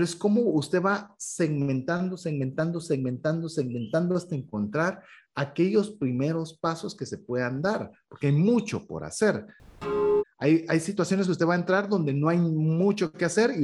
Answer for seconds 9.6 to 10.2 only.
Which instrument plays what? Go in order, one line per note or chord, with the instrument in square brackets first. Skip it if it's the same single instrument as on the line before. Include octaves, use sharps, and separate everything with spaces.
[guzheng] F3 G#3 C#4